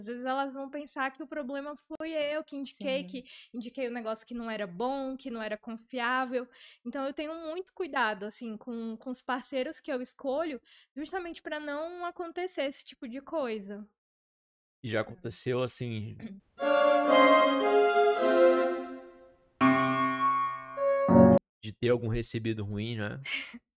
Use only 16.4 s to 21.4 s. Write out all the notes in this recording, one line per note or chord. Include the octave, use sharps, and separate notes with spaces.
D4 C#5 F5
C#4 C5 D#5 C6
G#4 F5
C4 F4 C5 E5
C3 C#6
C#5
F#2 A#2 C#3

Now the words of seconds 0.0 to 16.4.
Às vezes elas vão pensar que o problema foi eu que indiquei, Sim. que indiquei um negócio que não era bom, que não era confiável. Então eu tenho muito cuidado, assim, com, com os parceiros que eu escolho justamente para não acontecer esse tipo de coisa. Já aconteceu assim